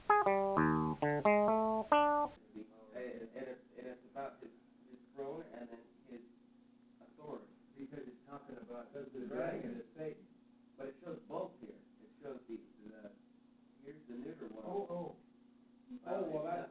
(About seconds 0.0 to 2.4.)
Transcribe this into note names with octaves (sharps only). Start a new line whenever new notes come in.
G#4
G3
D#2
D3
G#3
A3
D4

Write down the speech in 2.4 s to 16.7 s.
it's, the, and, and it's, and it's about his, his throne and then his authority. Because it's talking about the dragon is Satan. But it shows both here. It shows the, the here's the neuter one. oh, oh, oh, well, it's that's